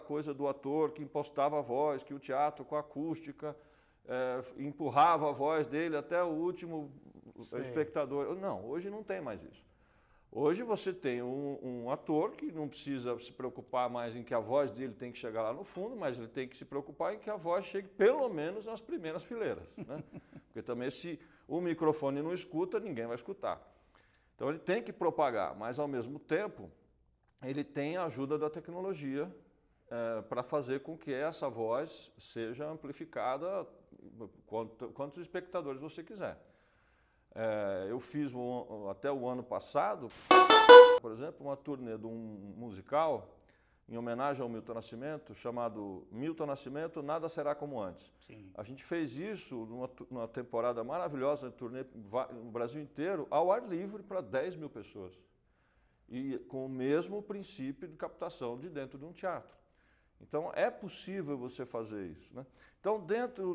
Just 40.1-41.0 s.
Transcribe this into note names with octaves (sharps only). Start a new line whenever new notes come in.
F#4
A4
B4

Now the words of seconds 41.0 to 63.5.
por exemplo, uma turnê de um musical em homenagem ao Milton Nascimento, chamado Milton Nascimento, Nada Será Como Antes. Sim. A gente fez isso numa, numa temporada maravilhosa, turnê no Brasil inteiro, ao ar livre para 10 mil pessoas. E com o mesmo princípio de captação de dentro de um teatro. Então é possível você fazer isso. Né? Então, dentro